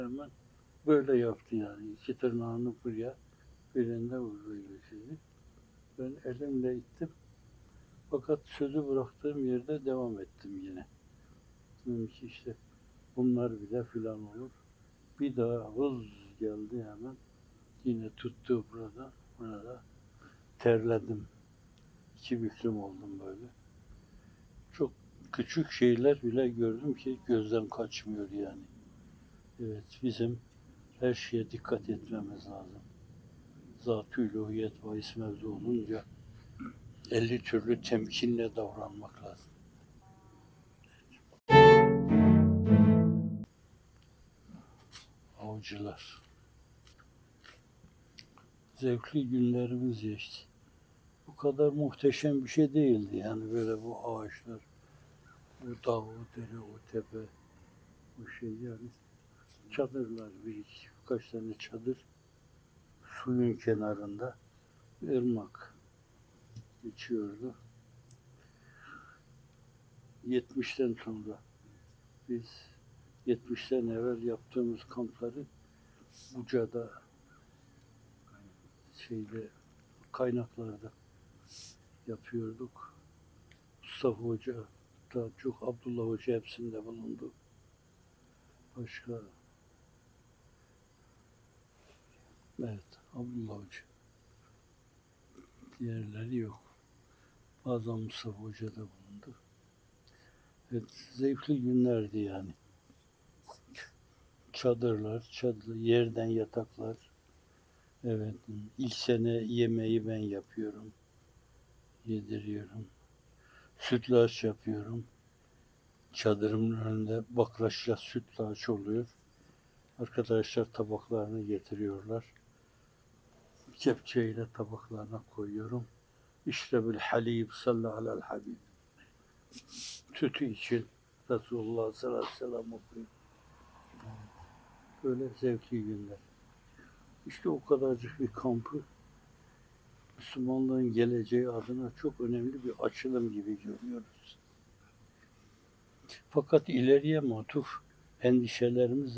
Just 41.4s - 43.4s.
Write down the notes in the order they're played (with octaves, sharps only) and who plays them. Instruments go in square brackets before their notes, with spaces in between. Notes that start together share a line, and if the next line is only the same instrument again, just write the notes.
[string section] D#2 C#3 F#3 A4
F#2 D#3 F#3 A3
G#2 E3 A3